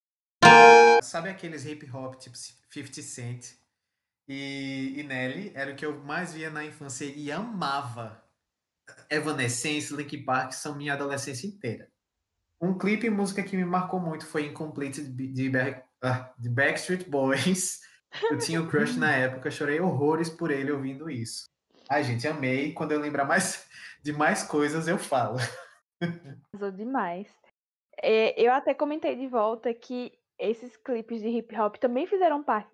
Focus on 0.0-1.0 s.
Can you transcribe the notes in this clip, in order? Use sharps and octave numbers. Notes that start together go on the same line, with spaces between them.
A#3 F4 G5 G#5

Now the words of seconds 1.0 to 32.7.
Sabe aqueles hip hop tipo 50 Cent e, e Nelly? Era o que eu mais via na infância e amava. Evanescence, Linkin Park são minha adolescência inteira. Um clipe e música que me marcou muito foi Incomplete de, Back- ah, de Backstreet Boys. Eu tinha o crush na época, chorei horrores por ele ouvindo isso. Ai, gente, amei. Quando eu lembrar mais de mais coisas, eu falo. Arrasou demais. É, eu até comentei de volta que esses clipes de hip hop também fizeram parte